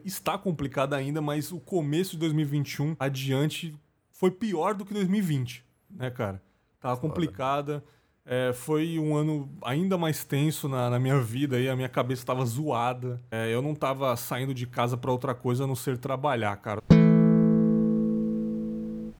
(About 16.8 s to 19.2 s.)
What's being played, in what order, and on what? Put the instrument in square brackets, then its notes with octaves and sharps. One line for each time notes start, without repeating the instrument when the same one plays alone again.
[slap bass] E3 A3